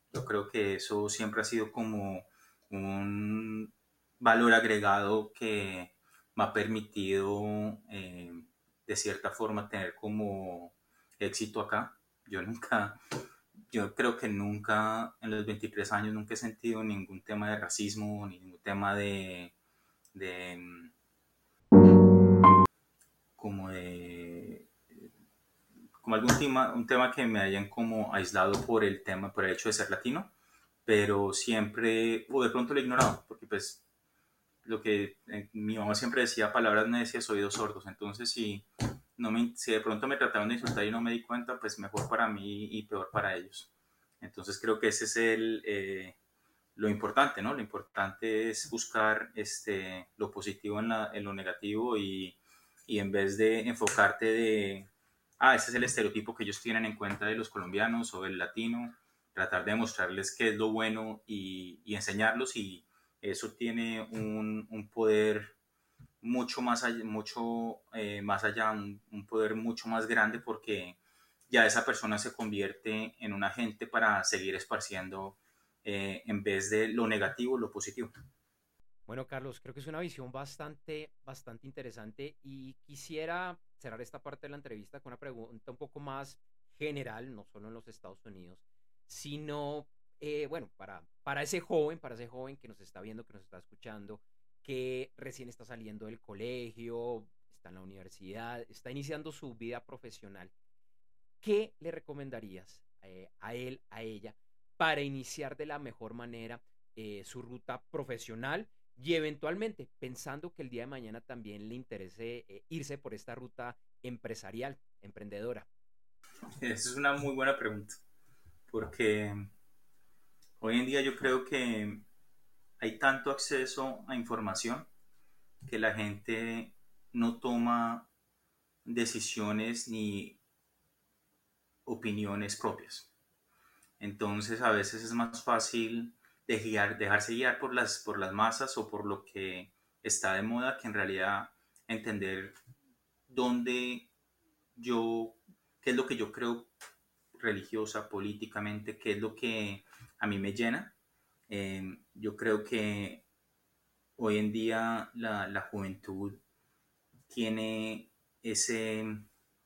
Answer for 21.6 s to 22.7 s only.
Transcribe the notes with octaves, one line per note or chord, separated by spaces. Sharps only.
G2 F#3 A#3
C6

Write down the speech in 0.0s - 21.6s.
yo creo que eso siempre ha sido como un valor agregado que me ha permitido eh, de cierta forma tener como éxito acá. Yo nunca, yo creo que nunca en los 23 años nunca he sentido ningún tema de racismo, ningún tema de, de